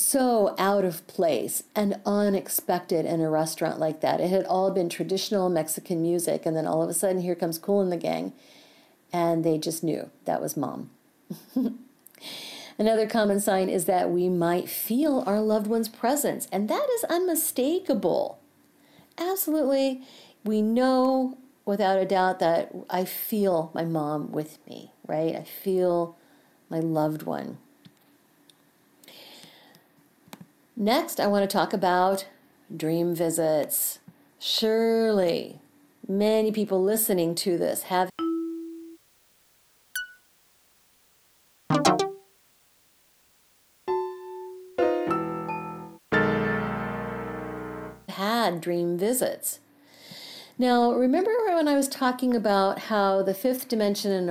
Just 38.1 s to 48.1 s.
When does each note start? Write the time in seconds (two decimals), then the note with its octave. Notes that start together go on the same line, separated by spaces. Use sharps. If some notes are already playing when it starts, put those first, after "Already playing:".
38.19 E4
39.95 F#6
41.70 D#3 C4 D4
41.85 D#3 F#3 D#4 F4 E5 G5
41.99 G4
43.88 F#4 A5
44.78 D#4 F4 B4 C5
45.07 E1 E4 E6
45.48 A5
46.12 B1 D#3 G#3 A4 F6 A6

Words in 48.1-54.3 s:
had dream visits. Now, remember when I was talking about how the fifth dimension and